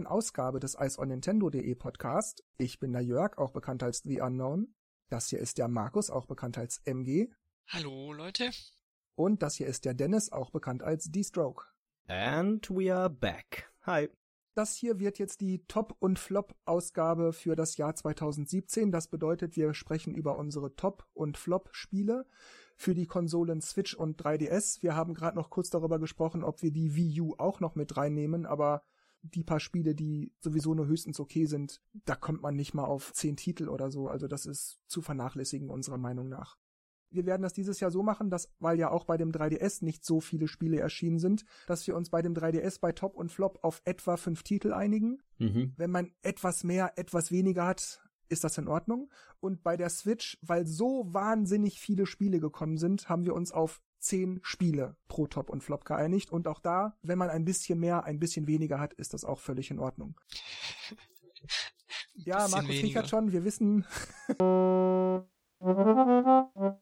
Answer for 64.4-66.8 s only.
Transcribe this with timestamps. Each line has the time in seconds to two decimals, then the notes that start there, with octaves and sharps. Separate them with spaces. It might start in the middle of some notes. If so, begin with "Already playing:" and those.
Already playing: F#3
65.64 F#3
65.75 G3
65.84 A3
65.95 C4
66.05 B3
66.25 C4
66.58 G3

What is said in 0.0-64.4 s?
Ausgabe des Ice on Nintendo.de Podcast. Ich bin der Jörg, auch bekannt als The Unknown. Das hier ist der Markus, auch bekannt als MG. Hallo, Leute. Und das hier ist der Dennis, auch bekannt als D-Stroke. And we are back. Hi. Das hier wird jetzt die Top- und Flop-Ausgabe für das Jahr 2017. Das bedeutet, wir sprechen über unsere Top- und Flop-Spiele für die Konsolen Switch und 3DS. Wir haben gerade noch kurz darüber gesprochen, ob wir die Wii U auch noch mit reinnehmen, aber die paar Spiele, die sowieso nur höchstens okay sind, da kommt man nicht mal auf zehn Titel oder so. Also das ist zu vernachlässigen unserer Meinung nach. Wir werden das dieses Jahr so machen, dass, weil ja auch bei dem 3DS nicht so viele Spiele erschienen sind, dass wir uns bei dem 3DS bei Top und Flop auf etwa fünf Titel einigen. Mhm. Wenn man etwas mehr, etwas weniger hat, ist das in Ordnung. Und bei der Switch, weil so wahnsinnig viele Spiele gekommen sind, haben wir uns auf zehn Spiele pro Top und Flop geeinigt. Und auch da, wenn man ein bisschen mehr, ein bisschen weniger hat, ist das auch völlig in Ordnung. ja, Markus Richard schon, wir wissen,